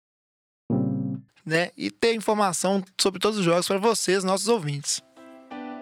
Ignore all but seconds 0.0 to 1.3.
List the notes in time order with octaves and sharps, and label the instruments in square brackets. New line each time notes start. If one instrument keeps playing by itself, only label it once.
[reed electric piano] A#2 C#3 G3 C4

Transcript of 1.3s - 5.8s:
né? E ter informação sobre todos os jogos para vocês, nossos ouvintes.